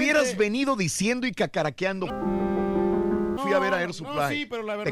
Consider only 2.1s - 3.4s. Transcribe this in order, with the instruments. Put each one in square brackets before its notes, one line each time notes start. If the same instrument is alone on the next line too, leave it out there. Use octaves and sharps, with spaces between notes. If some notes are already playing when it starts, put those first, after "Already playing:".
Already playing: [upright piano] G#3 C4 G4
[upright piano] F3 [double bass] G3
[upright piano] G4
G4
F3
G#3
G#3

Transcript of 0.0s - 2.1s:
Hubieras venido diciendo y cacaraqueando.